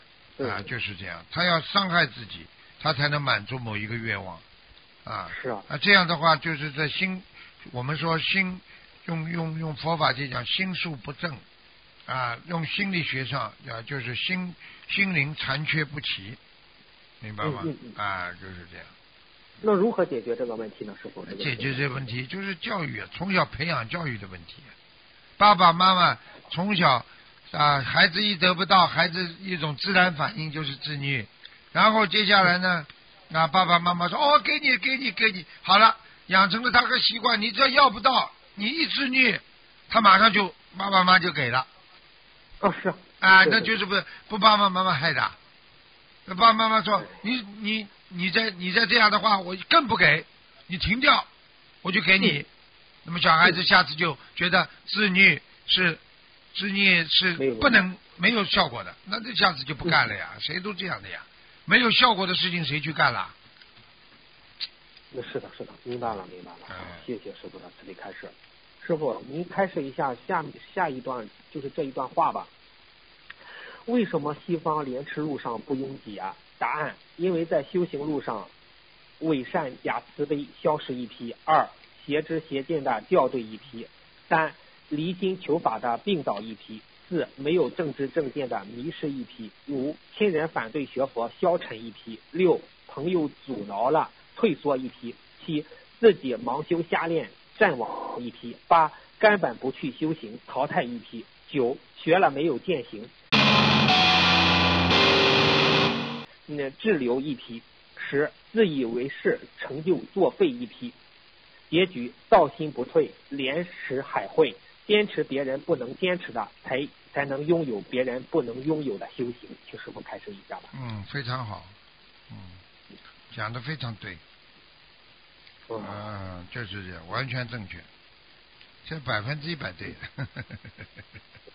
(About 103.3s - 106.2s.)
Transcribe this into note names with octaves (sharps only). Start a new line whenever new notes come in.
F#2 C#3 G#3 A3
F2 E4 F#5
D3 A#3 C#4 G4 A#4 C5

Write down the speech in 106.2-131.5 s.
那滞留一批；十自以为是成就作废一批。结局道心不退，连识海会，坚持别人不能坚持的，才才能拥有别人不能拥有的修行。请师傅开始一下吧。嗯，非常好，嗯，讲的非常对，嗯，嗯，就是这样，完全正确，这百分之一百对的。